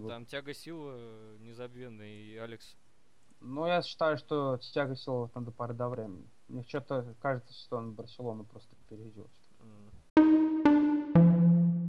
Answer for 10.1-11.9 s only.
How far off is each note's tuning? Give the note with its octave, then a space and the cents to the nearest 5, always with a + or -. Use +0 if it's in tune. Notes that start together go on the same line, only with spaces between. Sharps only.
D#4 +20
D4 +20
F3 -30